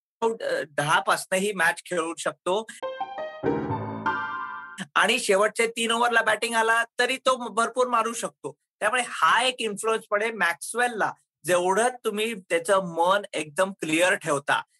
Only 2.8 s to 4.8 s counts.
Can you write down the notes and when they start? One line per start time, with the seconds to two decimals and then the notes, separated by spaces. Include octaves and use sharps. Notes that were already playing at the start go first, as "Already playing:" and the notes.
2.83 C5
3.00 G5
3.18 D#5
3.43 F1 D2 E3 C#4 G4 A#4
3.69 A1 A5
4.06 A5 B5 C6 D6 F6 G6